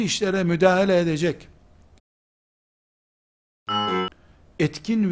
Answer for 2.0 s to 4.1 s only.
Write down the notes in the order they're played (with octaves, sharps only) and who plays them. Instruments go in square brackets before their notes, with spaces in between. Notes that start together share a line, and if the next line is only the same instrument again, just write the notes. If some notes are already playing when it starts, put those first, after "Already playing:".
[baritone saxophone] G#2 [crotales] E6
[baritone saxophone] F#2